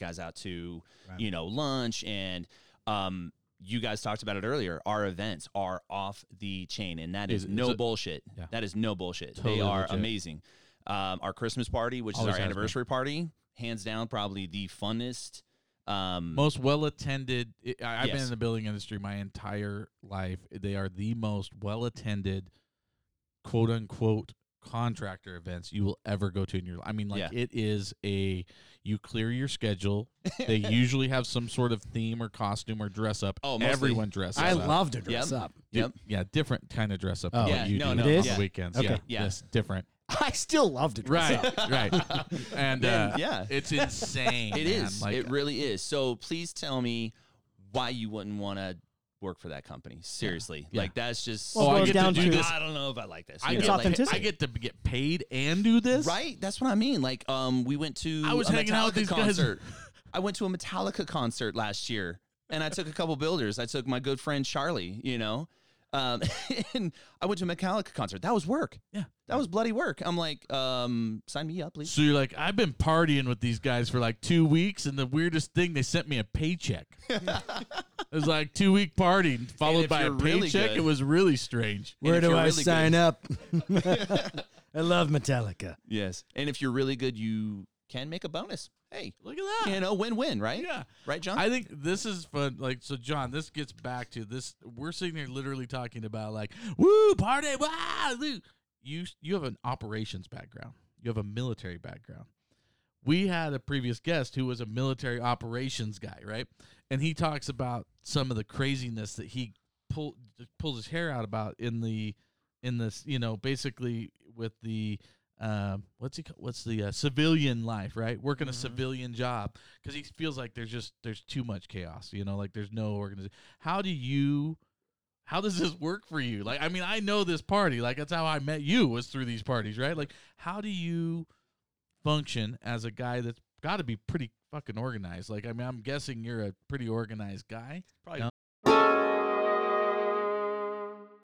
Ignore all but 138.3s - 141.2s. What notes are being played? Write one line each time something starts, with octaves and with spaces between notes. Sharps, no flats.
G#3 A#3 C#4 F#4 A4 D#5 G#5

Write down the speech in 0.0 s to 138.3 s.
guys out to you know lunch and um. You guys talked about it earlier. Our events are off the chain, and that is no bullshit. Yeah. That is no bullshit. Totally they are legit. amazing. Um, our Christmas party, which Always is our anniversary party, hands down, probably the funnest. Um, most well attended. I've been in the building industry my entire life. They are the most well attended, quote unquote, contractor events you will ever go to in your life. I mean, like Yeah. it is a you clear your schedule. they usually have some sort of theme or costume or dress up. Oh, mostly. everyone dresses. Up. I up. love to dress Yep. up. Yep. Yeah, different kind of dress up. Oh. Yeah, you no, do no, It is? on yeah. the weekends. Okay. Yeah, Yeah. yes, different. I still love to dress Right, up. right, and uh, yeah. it's insane. it man. is. Like, it really is. So please tell me why you wouldn't want to work for that company. Seriously, Yeah. like that's just. Well, it I goes get to do to this. I don't know if I like this. I you get, know, like, authenticity. I get to get paid and do this. Right? That's what I mean. Like, um, we went to I was a hanging out with Metallica these guys. concert. I went to a Metallica concert last year, and I took a couple builders. I took my good friend Charlie. You know, um, and I went to a Metallica concert. That was work. Yeah. that was bloody work. I'm like, um, sign me up, please. So you're like, I've been partying with these guys for like two weeks, and the weirdest thing, they sent me a paycheck. it was like two week party followed by a you're really paycheck. good- it was really strange. Where do I really sign good- up? I love Metallica. Yes, and if you're really good, you can make a bonus. Hey, Look at that. you know, win-win, right? Yeah. right, John. I think this is fun. Like, so, John, this gets back to this. We're sitting here literally talking about like, woo, party, wow. woo." You you have an operations background. You have a military background. We had a previous guest who was a military operations guy, right? And he talks about some of the craziness that he pull pulls his hair out about in the in this, you know, basically with the um, what's he? What's the uh, civilian life? Right, working a civilian job because he feels like there's just there's too much chaos. You know, like there's no organization. How do you how does this work for you? Like, I mean, I know this party. Like, that's how I met you was through these parties, right? Like, how do you function as a guy that's got to be pretty fucking organized? Like, I mean, I'm guessing you're a pretty organized guy. Probably No?